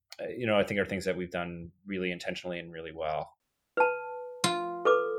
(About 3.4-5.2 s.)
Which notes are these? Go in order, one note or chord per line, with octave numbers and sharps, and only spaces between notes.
B4 A5
F4
A4 B4 D6